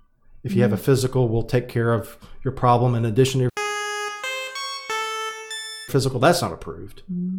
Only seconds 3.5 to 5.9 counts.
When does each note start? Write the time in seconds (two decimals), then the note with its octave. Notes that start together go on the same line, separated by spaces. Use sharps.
3.57 G#4
4.24 C5
4.55 C#6
4.90 A4
5.51 A6